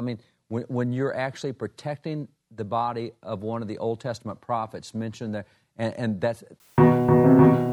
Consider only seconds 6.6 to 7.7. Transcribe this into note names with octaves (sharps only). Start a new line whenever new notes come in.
B2
B2
C3
B2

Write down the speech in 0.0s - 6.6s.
I mean, when, when you're actually protecting the body of one of the Old Testament prophets mentioned there, and, and that's